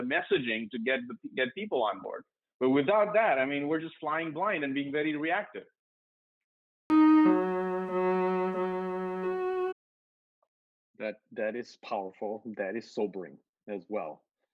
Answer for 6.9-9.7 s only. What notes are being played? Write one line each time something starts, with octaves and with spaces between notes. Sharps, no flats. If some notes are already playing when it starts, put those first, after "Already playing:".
Already playing: D#4
F#3
F#3
F#3
F#4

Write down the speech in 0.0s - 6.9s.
messaging to get get people on board. But without that, I mean, we're just flying blind and being very reactive.